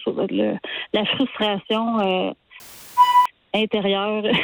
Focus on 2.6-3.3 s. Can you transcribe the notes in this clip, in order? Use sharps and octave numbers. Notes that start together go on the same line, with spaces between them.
B5